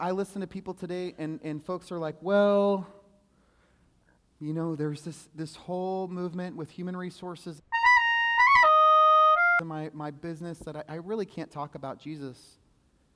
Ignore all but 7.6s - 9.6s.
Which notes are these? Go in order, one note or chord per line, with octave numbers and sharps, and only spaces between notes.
A#5
B5
A#5
B5
C#6
B5
D#5
F5